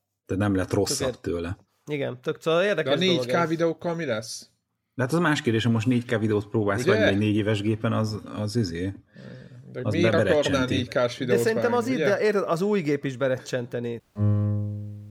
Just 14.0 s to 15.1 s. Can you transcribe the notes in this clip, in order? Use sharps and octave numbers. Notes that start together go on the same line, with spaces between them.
G#2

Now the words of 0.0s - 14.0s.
Tehát nem lett rosszabb Tökélet- tőle. igen, tök, szóval De a érdekes dolog 4K ez. videókkal mi lesz? De hát az más kérdés, hogy most 4K videót próbálsz Ugye? vagy egy négy éves gépen, az, az izé. De Az miért akarnál beberecsenti. 4K-s De videót szerintem az, vágni, ide, az új gép is berecsenteni.